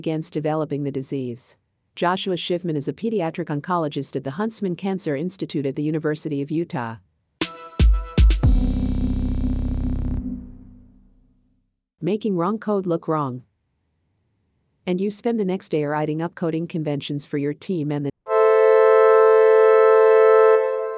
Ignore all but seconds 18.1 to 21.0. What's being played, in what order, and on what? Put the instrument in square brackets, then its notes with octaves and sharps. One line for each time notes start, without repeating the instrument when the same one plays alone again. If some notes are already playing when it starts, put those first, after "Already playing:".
[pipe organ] A4 C5 E5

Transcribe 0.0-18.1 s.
against developing the disease. Joshua Schiffman is a pediatric oncologist at the Huntsman Cancer Institute at the University of Utah. Making wrong code look wrong and you spend the next day writing up coding conventions for your team and the